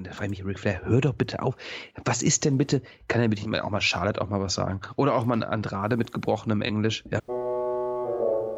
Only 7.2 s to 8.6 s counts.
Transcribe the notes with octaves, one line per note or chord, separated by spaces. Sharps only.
B2
A#2
A2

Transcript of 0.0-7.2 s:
Da frage ich mich, Ric Flair, hör doch bitte auf. Was ist denn bitte, kann er bitte mal auch mal Charlotte auch mal was sagen? Oder auch mal ein Andrade mit gebrochenem Englisch? Ja?